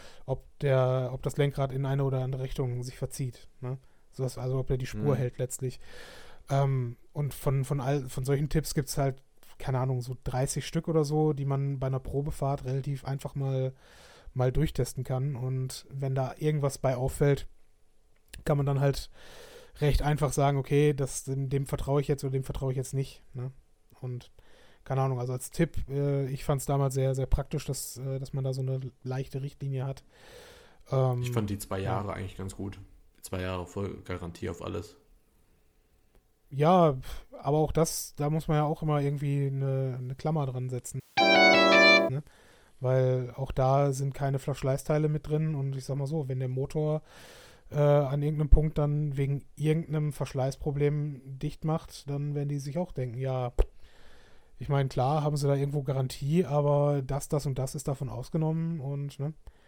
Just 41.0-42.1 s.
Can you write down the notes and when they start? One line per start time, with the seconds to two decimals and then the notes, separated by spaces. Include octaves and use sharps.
41.17 A#2 G3 C#4 E4 G5
41.36 F#5
41.54 E5
41.72 D5